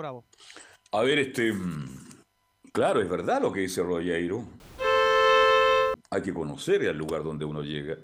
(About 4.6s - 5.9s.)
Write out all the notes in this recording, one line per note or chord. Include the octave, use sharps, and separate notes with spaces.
A4 C5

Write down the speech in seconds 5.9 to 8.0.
Hay que conocer el lugar donde uno llega.